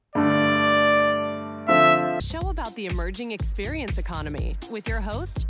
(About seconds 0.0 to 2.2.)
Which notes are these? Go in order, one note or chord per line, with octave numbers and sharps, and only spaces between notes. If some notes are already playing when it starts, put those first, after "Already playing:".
G2 D3 A3 D5
D3 F3 C4 F4 A4 E5